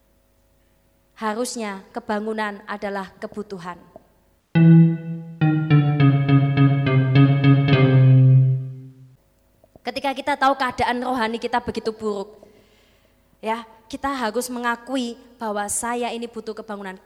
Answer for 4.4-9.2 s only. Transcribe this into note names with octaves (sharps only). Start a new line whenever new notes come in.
E3
D#3
D3
C#3
C#3
C#3
C3
C#3
C#3
C#3
C3